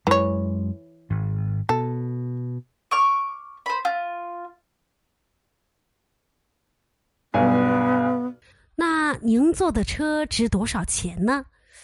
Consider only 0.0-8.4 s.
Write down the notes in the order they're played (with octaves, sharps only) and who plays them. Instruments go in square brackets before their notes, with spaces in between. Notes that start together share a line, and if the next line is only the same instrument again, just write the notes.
[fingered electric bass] F#2 G#3 [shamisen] E3 C#5
[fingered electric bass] G#1
[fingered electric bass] B2 [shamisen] A4
[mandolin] C#6 D6 F6
C5 B5
F4
[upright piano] B1 G2 G#5 [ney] B3